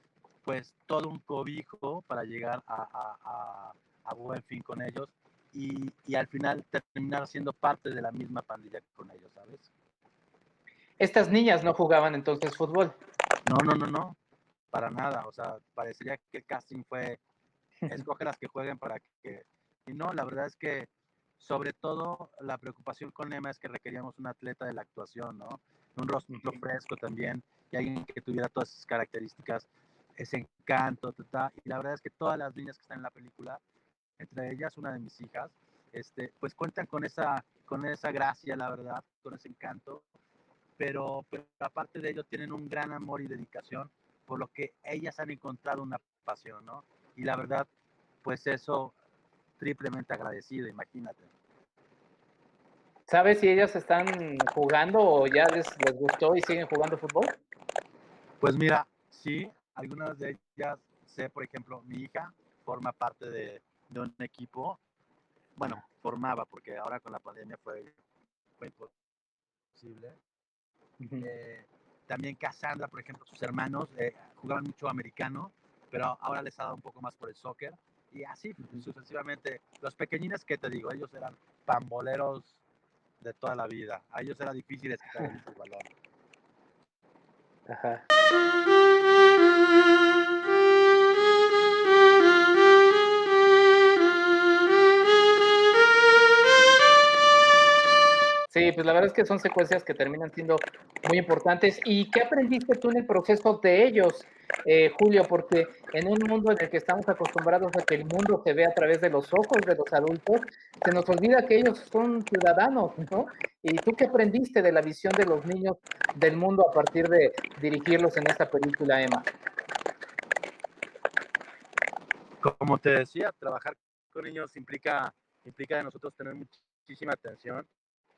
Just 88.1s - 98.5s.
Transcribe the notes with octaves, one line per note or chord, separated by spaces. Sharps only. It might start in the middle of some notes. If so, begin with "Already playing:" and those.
Already playing: D#5
F4
G4
G4
F4
G4
G#4
G#4
G4
F4
G4
G#4
G4
F4
G4
G#4
G#4
A#4
C5
D5
D5
D5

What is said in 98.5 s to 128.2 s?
Sí, pues la verdad es que son secuencias que terminan siendo muy importantes. ¿Y qué aprendiste tú en el proceso de ellos, eh, Julio? Porque en un mundo en el que estamos acostumbrados a que el mundo se ve a través de los ojos de los adultos, se nos olvida que ellos son ciudadanos, ¿no? ¿Y tú qué aprendiste de la visión de los niños del mundo a partir de dirigirlos en esta película, Emma? Como te decía, trabajar con niños implica, implica de nosotros tener muchísima atención